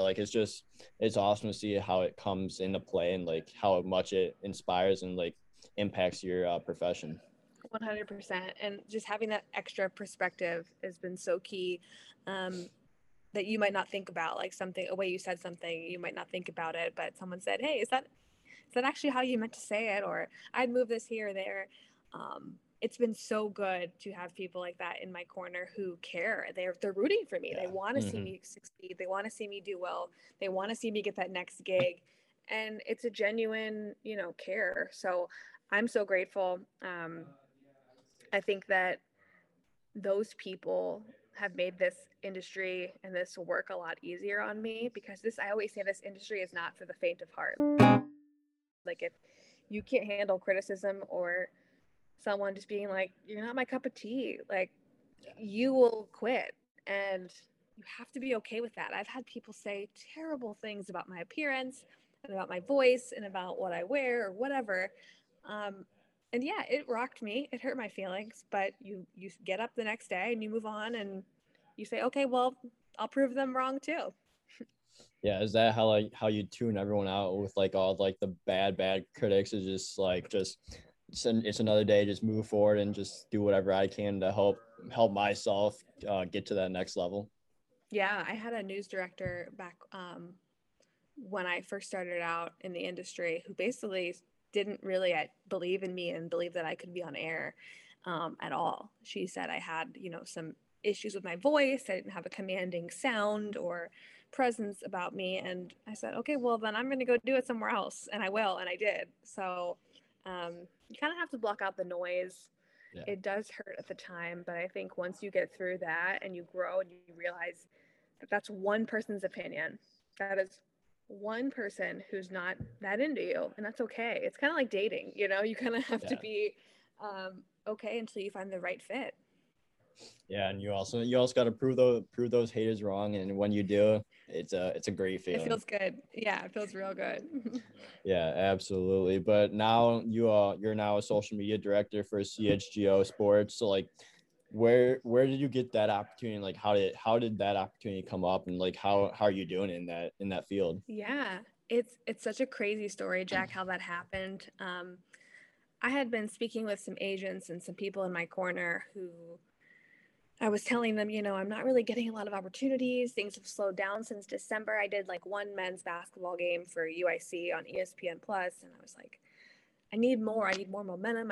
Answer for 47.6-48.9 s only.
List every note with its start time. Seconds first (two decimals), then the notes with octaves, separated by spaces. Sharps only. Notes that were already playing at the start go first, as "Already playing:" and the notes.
Already playing: D4
47.80 B2 G#3 C4 G#4